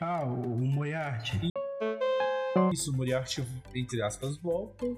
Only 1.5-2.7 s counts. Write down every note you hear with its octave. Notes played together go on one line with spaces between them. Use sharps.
C#5
A3
C5
G#5
F#3 D5 C6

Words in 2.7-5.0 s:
Isso, o Moriarty, entre aspas, volta.